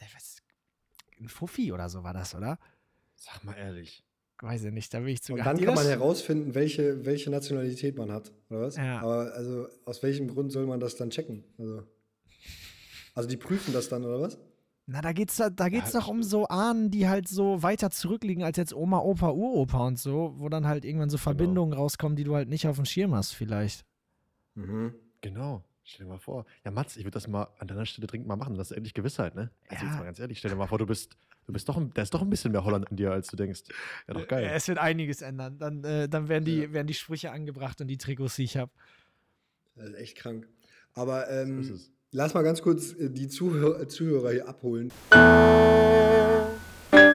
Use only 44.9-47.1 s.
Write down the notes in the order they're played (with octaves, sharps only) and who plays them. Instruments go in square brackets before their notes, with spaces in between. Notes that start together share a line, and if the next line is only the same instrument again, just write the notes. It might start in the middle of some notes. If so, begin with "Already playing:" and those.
[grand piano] E2 F#6 [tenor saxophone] A3
[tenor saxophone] G3 [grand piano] D4 G#6